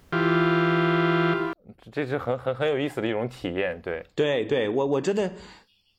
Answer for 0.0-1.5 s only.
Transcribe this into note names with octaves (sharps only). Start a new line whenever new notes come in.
E3 F4 G4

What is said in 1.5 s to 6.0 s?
这是很很很有意思的一种体验，对对对，我我真的